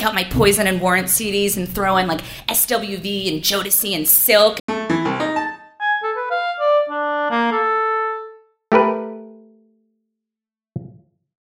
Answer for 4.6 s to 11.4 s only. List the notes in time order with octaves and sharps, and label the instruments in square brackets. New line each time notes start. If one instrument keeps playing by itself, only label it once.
[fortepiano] A3
E3
C2
D#4
A5
[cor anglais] G#5
A4
B4
F5
D5
D4
A#3
A4
[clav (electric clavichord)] A3 G4 A#4 B4